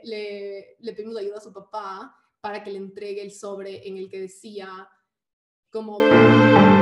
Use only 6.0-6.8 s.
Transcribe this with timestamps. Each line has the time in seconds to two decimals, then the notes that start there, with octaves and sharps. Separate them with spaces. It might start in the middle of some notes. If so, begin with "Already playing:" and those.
Already playing: A3 D4 A4 C5
6.11 A#2
6.56 G2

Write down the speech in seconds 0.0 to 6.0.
le, le pedimos ayuda a su papá para que le entregue el sobre en el que decía como